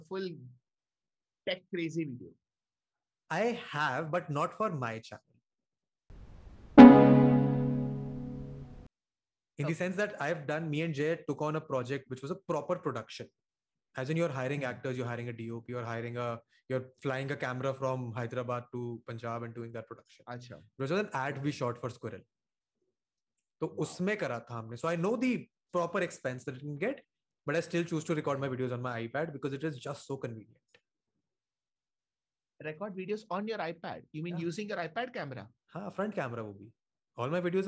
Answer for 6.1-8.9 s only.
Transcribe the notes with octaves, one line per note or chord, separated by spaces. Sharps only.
C#3 G#3 B3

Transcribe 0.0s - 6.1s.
full tech crazy video. I have, but not for my channel.